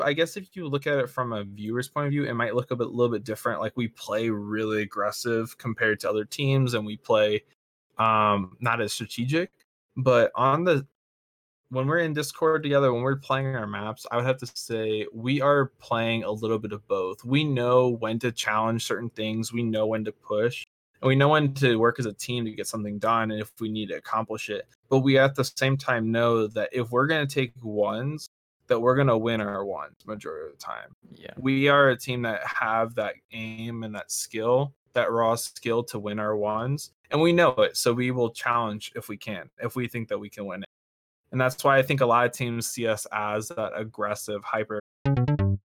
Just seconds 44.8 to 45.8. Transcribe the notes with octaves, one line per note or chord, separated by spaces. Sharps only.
C#3
B2
D3
G2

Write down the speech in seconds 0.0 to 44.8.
I guess if you look at it from a viewer's point of view, it might look a bit, little bit different. Like we play really aggressive compared to other teams, and we play um, not as strategic. But on the when we're in Discord together, when we're playing our maps, I would have to say we are playing a little bit of both. We know when to challenge certain things, we know when to push, and we know when to work as a team to get something done and if we need to accomplish it. But we at the same time know that if we're going to take ones, that we're gonna win our ones majority of the time. Yeah, we are a team that have that aim and that skill, that raw skill to win our ones, and we know it. So we will challenge if we can, if we think that we can win it. And that's why I think a lot of teams see us as that aggressive, hyper